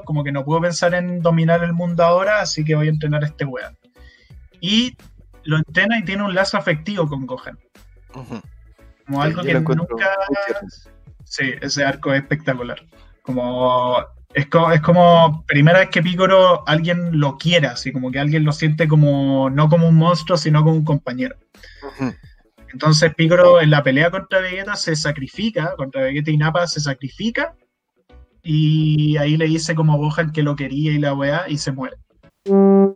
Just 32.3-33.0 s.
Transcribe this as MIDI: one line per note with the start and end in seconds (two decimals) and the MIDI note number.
32.48 32.84 55